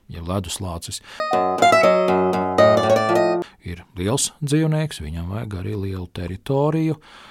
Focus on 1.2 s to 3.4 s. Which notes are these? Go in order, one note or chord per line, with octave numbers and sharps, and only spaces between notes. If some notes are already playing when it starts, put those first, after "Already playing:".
Already playing: D#5
F#2
F#2 F5
E5
F#3 D#5
F#2
F#2
A2 D#5
D5
A2
C#5
D5
F3
D#5